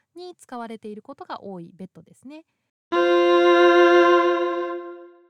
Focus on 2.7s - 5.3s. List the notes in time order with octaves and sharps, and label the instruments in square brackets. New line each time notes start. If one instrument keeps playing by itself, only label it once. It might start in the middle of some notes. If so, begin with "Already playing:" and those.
[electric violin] F4 C5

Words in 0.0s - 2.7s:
に使われていることが多いベッドですね。